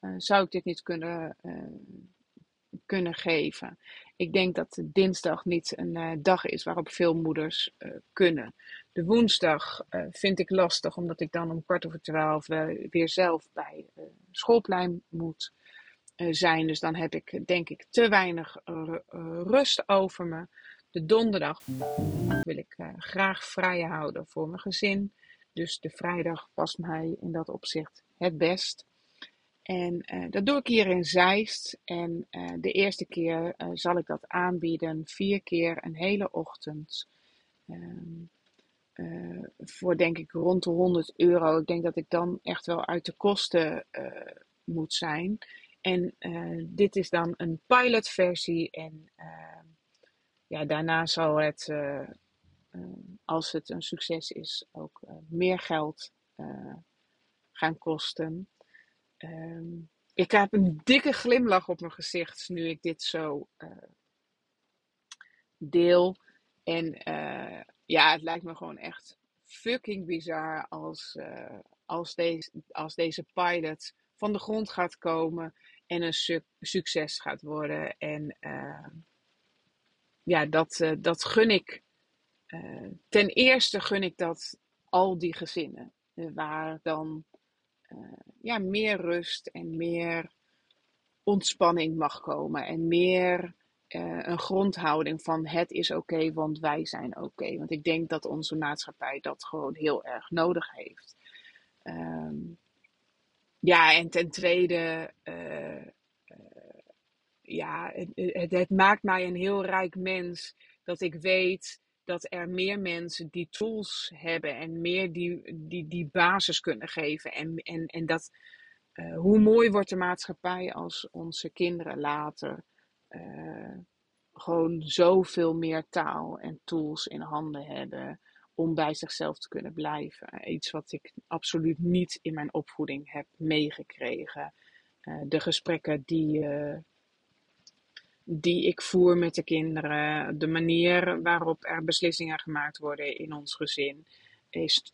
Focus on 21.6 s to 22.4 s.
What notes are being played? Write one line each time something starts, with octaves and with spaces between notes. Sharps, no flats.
C3
A4 D5 F5 F#5
G1 G2 D#3 G3
B1 F2 A#2
C2 D4 E5 G6